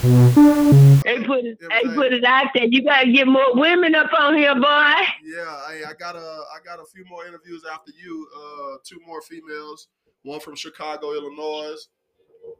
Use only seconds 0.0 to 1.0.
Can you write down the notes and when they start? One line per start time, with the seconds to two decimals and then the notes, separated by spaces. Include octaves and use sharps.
0.03 B2
0.37 D4
0.72 C#3